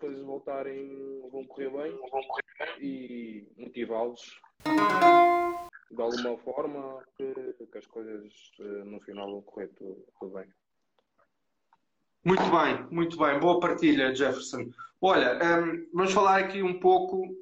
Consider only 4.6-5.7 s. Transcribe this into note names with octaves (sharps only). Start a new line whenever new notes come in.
D#4
G#3
F#3
F4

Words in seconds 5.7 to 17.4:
de alguma forma que, que as coisas uh, no final vão correr tudo, tudo bem. Muito bem, muito bem. Boa partilha, Jefferson. Olha, um, ehm, vamos falar aqui um pouco.